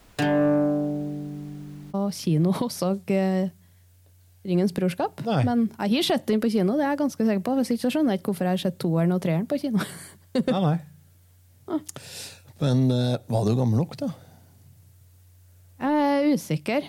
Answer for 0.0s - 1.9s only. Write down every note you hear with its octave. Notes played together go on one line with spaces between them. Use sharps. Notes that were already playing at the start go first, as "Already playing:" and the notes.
D3 G3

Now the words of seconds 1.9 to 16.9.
kino og så uh, Ringens brorskap. Nei. Men jeg har sett den på kino, det er jeg ganske sikker på. Hvis ikke så skjønner jeg ikke hvorfor jeg har sett toeren og treeren på kino. Nei, nei. Men eh, var du gammel nok, da? Jeg er usikker.